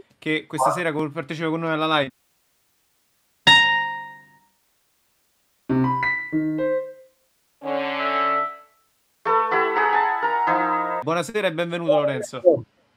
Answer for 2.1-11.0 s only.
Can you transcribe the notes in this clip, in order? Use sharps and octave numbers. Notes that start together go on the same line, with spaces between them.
A#5
C3
B5
B6
D#3
C5
D3 C#4
E5
A3 A4 B4
E4 G4 E5 F#5
G#4 F#5 A#5
G#5 A5
A#4 A#5
F3 D#4 E4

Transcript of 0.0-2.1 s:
che questa sera partecipa con noi alla live.